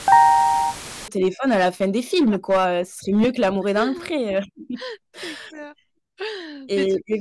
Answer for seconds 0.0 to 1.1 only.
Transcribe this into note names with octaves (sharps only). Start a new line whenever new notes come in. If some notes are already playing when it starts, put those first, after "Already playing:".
G5 A#5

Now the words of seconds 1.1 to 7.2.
téléphone à la fin des films, quoi. Ce serait mieux que l'amour est dans le pré. et, et,